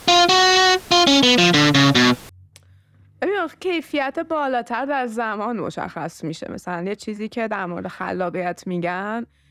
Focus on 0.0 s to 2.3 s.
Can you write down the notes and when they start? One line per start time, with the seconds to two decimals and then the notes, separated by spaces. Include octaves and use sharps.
0.08 F4
0.29 F#4
0.91 F4
1.07 C#4
1.23 B3
1.38 F3
1.54 D3
1.75 C#3
1.95 B2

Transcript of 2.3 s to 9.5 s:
کیفیت بالاتر در زمان مشخص میشه. مثلا یه چیزی که در مورد خلاقیت میگن